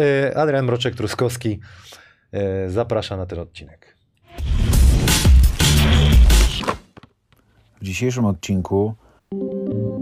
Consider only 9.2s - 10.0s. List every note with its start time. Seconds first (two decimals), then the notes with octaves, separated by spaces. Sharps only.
9.32 G3
9.41 C4
9.52 G3
9.67 D4
9.71 A2 C4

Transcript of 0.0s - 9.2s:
Yy, Adrian Mroczek Truskowski yy, zaprasza na ten odcinek. W dzisiejszym odcinku